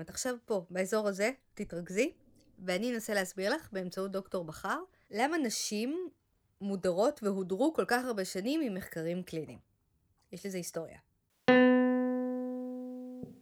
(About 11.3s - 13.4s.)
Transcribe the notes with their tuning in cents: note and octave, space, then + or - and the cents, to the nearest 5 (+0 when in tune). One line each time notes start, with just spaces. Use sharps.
B3 +30